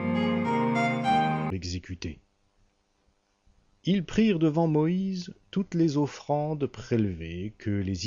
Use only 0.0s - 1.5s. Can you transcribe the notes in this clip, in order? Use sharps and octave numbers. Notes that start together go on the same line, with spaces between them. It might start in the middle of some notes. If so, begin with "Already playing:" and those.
Already playing: G2 F3 A#3
G#4
C3 D#3 A#3 A#4
F5
D#2 D#3 G#3 G5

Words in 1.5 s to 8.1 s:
l'exécuter. Ils prirent devant Moïse toutes les offrandes prélevées que les